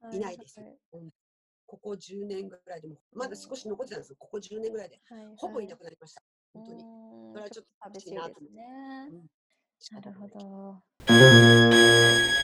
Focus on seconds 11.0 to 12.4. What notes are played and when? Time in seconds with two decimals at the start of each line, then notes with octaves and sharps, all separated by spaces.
11.09 A#2 G#6
11.20 C3
11.31 A#2
11.42 A#2
11.73 G#6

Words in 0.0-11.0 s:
いないですはい。ここ10年ぐらいでもまだ少し残ってたんですよ。ここ10年ぐらいで。はいはい。ほぼいなくなりました。本当に。それはちょっと寂しいですね。うん。なるほど。